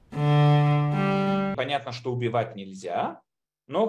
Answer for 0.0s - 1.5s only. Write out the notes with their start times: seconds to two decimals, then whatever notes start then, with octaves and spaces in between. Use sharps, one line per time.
0.15 D3
0.93 G3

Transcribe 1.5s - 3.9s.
понятно, что убивать нельзя, но,